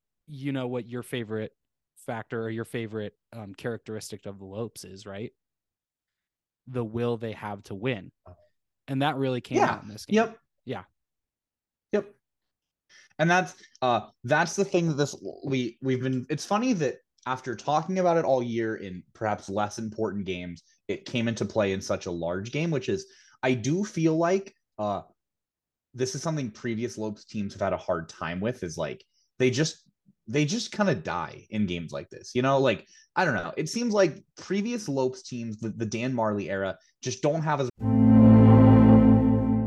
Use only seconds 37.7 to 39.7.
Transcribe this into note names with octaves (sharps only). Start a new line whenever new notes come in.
A1 A3 C4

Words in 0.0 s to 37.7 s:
you know what your favorite factor or your favorite um, characteristic of the Lopes is, right? The will they have to win, and that really came Yeah. out in this game. Yep. Yeah. Yep. And that's uh that's the thing that this we we've been it's funny that after talking about it all year in perhaps less important games, it came into play in such a large game, which is I do feel like uh this is something previous Lopes teams have had a hard time with is like they just they just kind of die in games like this. You know, like I don't know. It seems like previous Lopes teams, the, the Dan Majerle era, just don't have as